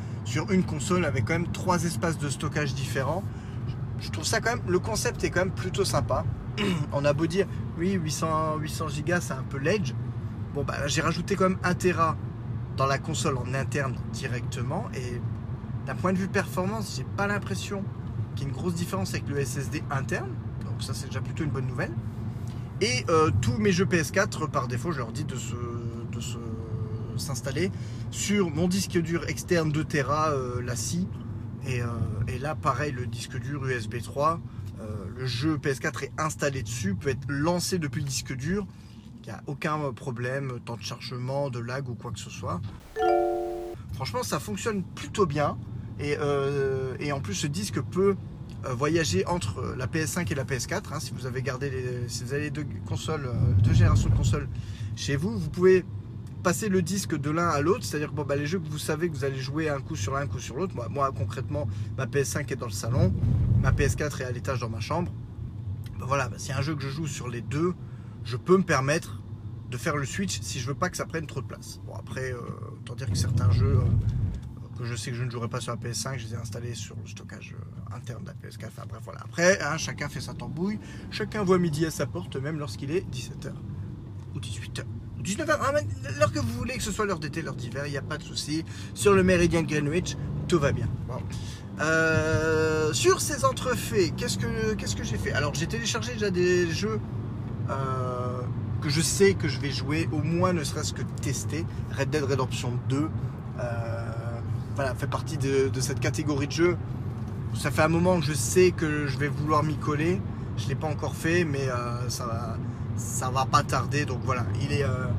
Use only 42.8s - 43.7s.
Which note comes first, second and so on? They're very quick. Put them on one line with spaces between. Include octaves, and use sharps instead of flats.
A4 F#5 F4 F5 D5